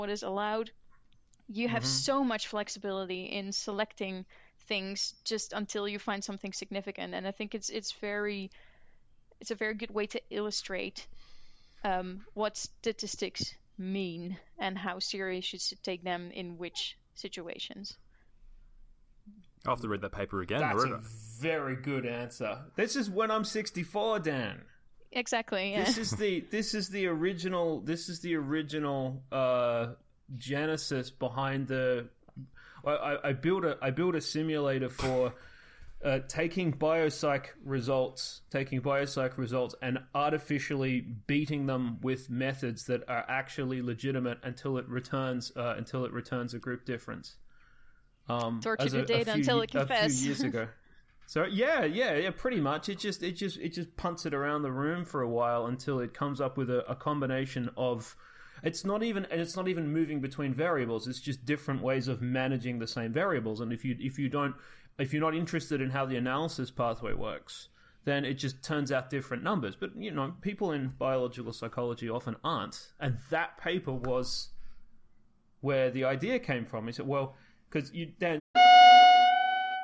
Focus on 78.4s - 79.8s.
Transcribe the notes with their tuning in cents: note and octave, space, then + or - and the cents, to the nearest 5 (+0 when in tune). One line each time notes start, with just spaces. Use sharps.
F#5 -30
F#5 +30